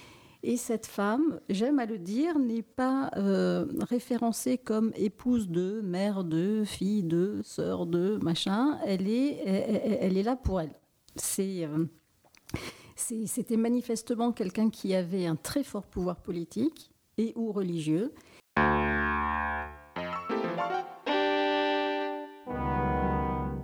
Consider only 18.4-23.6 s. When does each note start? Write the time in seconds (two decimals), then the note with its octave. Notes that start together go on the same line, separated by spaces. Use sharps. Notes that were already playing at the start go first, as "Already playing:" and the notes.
18.57 D2
19.96 F2 D#5
20.13 C#6 E6
20.29 A3 A#3 C4 E4 G4 A4
20.44 E3 F3
20.57 D5 F5 A5 C6 C#6 F6
20.70 F#4 F#5 G5
21.07 D4 G4
22.48 C#2 D#3 F#3 G3 B3